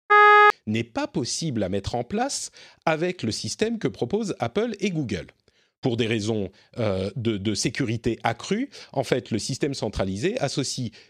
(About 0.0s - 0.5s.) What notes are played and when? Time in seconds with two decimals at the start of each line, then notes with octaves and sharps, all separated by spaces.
0.11 G#4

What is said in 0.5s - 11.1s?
n'est pas possible à mettre en place avec le système que proposent Apple et Google. Pour des raisons euh, de, de sécurité accrue, en fait, le système centralisé associe